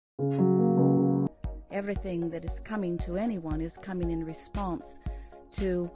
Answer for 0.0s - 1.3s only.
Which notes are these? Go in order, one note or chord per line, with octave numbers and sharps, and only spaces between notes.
C#3
F#3
A#3
C#2
C#3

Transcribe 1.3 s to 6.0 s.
Everything that is coming to anyone is coming in response to